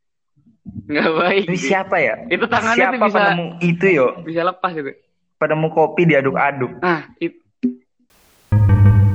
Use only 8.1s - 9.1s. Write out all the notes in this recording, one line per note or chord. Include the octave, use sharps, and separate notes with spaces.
G#2
G2
G2